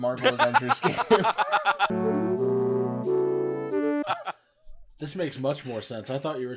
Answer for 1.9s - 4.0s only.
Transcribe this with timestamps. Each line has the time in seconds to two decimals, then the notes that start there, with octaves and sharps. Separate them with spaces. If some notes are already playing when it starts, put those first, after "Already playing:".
Already playing: A2 F#3 A3
2.03 A4
2.12 D4
2.21 E4
2.29 F#4
2.37 B2 F#3 A3 G4
3.04 C#3 G3 B3 E4 F#4 A4
3.71 D4 G4
3.82 A4